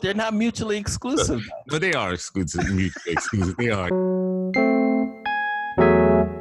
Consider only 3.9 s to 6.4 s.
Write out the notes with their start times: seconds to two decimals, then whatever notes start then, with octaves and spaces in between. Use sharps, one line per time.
3.91 F#3
4.54 A3 C4 C7
5.26 G#5 G#6
5.77 E2 F#3 A3 G#4 E5 G#5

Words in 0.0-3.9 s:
They're not mutually exclusive. But they are exclusive. mutually exclusive. They are.